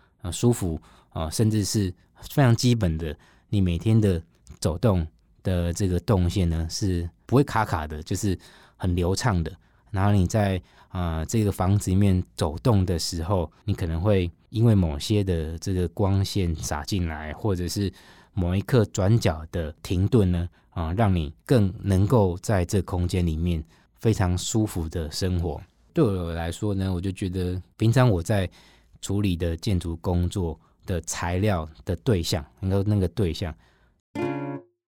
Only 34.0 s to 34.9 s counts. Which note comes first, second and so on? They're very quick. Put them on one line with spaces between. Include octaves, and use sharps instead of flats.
D4 F4 C#3 C#4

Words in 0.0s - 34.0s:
呃舒服啊，甚至是非常基本的，你每天的走动的这个动线呢，是不会卡卡的，就是很流畅的。然后你在啊、呃、这个房子里面走动的时候，你可能会因为某些的这个光线洒进来，或者是某一刻转角的停顿呢，啊、让你更能够在这空间里面非常舒服的生活。对我来说呢，我就觉得平常我在处理的建筑工作的材料的对象，然后那个对象